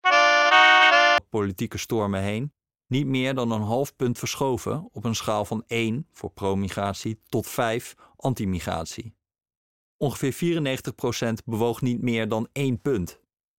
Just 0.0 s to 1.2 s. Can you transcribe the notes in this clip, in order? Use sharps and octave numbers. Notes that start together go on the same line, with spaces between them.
F#4
D4 F4
F4
D#4 F#4
D#4
D4 F4